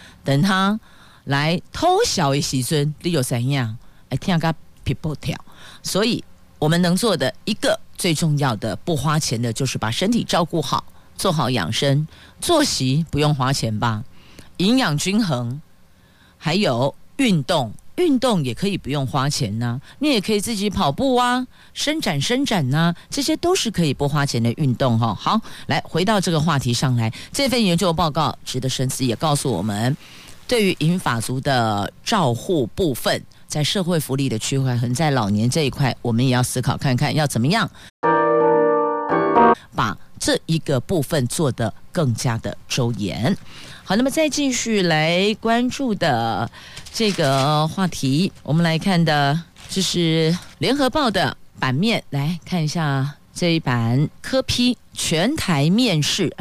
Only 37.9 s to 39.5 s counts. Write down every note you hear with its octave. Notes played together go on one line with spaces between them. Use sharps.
E3 A#4 D5 G5
D4
E3 D4 G4 C#6
A#3 B3 D#4 F#4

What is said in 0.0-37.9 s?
等他来偷小一时尊，你有怎样？哎，听个皮不跳。所以，我们能做的一个最重要的不花钱的，就是把身体照顾好，做好养生，作息不用花钱吧，营养均衡，还有运动。运动也可以不用花钱呢、你也可以自己跑步啊，伸展伸展呐、啊，这些都是可以不花钱的运动哈、好，来回到这个话题上来，这份研究报告值得深思，也告诉我们，对于银发族的照护部分，在社会福利的区块，横在老年这一块，我们也要思考看看，要怎么样